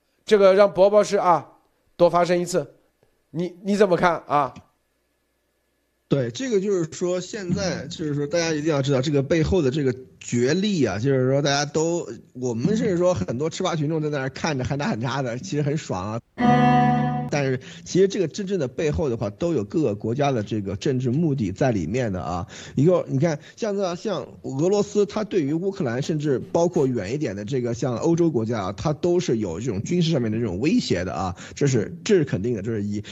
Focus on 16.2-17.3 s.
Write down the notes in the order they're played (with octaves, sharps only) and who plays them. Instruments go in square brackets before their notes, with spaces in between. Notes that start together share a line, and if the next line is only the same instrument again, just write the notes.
[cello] D2 B3